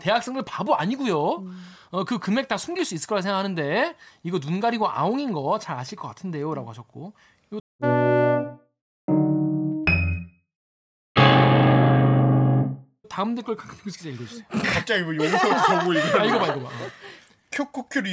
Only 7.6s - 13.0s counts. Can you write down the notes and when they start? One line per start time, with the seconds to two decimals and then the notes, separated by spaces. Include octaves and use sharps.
7.83 B2 D4
9.08 D3 D#3 F#3 D#4
9.87 F2 D#3 D#7
11.17 C3 G#3 C#4 D#4 G#4 A4